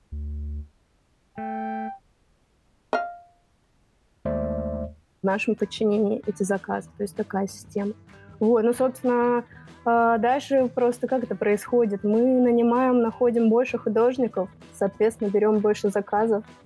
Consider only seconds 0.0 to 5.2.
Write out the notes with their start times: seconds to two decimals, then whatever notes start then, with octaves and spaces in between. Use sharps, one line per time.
0.12 D2
1.38 A3 G5
2.93 D#5 F5
4.25 D#2 G#3 A3 C5 D5 E5